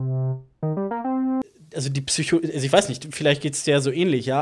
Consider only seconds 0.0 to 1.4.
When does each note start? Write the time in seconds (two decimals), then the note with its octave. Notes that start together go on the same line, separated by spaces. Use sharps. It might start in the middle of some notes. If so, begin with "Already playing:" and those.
Already playing: C3
0.63 D#3
0.77 G3
0.91 A#3
1.04 C4